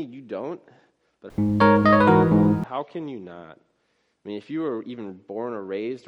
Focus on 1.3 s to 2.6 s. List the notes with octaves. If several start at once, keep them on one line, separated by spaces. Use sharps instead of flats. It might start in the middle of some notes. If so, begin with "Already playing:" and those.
G#2
G#2 A#4 C#5
G#2 D#5
C#5
B4
E3 F#4 A#4
G#2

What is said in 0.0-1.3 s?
you don't, but